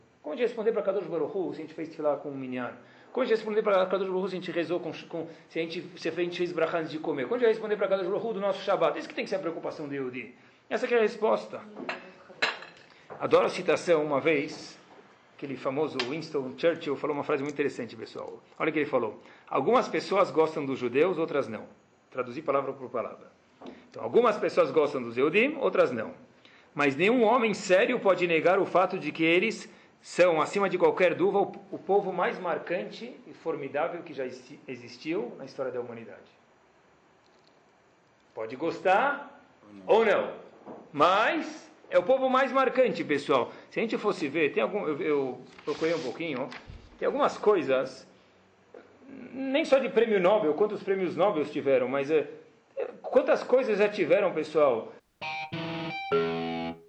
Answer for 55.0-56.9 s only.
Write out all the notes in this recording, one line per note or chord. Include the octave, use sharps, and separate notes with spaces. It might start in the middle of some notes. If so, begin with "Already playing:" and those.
G5 A#5
E3 D#4
G5
E2 G#4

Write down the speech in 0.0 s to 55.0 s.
Como a gente responder para Kadosh Baruch se a gente fez falar com um minyan? Como a gente responder para Kadosh Baruch se a gente rezou com, com se a gente, se a gente fez brachá antes de comer? Como a gente vai responder para Kadosh Baruch do nosso Shabbat? Isso que tem que ser a preocupação de Yehudi. Essa é a resposta. Adoro a citação uma vez, aquele famoso Winston Churchill falou uma frase muito interessante, pessoal. Olha o que ele falou. Algumas pessoas gostam dos judeus, outras não. Traduzir palavra por palavra. Então, algumas pessoas gostam dos Yehudim, outras não. Mas nenhum homem sério pode negar o fato de que eles são, acima de qualquer dúvida, o, o povo mais marcante e formidável que já existiu na história da humanidade. Pode gostar ou não, mas é o povo mais marcante, pessoal. Se a gente fosse ver, tem algum, eu, eu procurei um pouquinho, tem algumas coisas, nem só de prêmio Nobel, quantos prêmios Nobel tiveram, mas é, quantas coisas já tiveram, pessoal?